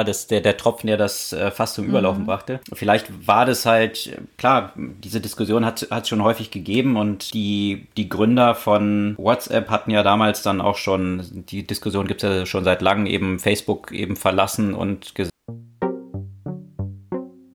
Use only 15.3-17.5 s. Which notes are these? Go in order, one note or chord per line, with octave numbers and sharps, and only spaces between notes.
A#2
F#3 C4 G4 A#4
G2
D3 F#3
G2
F#3 C4